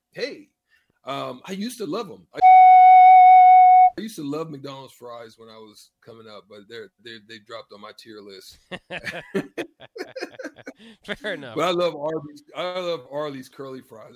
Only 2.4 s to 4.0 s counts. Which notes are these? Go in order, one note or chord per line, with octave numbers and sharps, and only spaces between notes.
F#5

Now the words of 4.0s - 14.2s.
used to love McDonald's fries when I was coming up, but they're they they dropped on my tier list. Fair enough. But I love Arby's. I love Arby's curly fries.